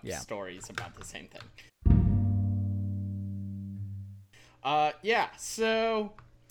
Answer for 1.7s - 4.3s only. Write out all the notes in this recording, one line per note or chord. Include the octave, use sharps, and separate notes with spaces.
G2 A#3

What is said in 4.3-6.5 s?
Uh, yeah, so,